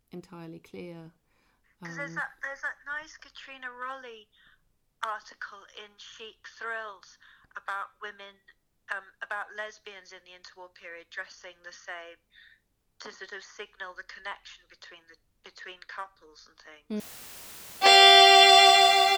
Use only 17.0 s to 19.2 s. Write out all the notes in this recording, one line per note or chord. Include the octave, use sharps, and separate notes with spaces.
G4 F5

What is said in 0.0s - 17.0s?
entirely clear. Because Um, there's that there's that nice Katrina Rolley article in Chic Thrills about women um, about lesbians in the interwar period dressing the same to sort of signal the connection between the between couples and things.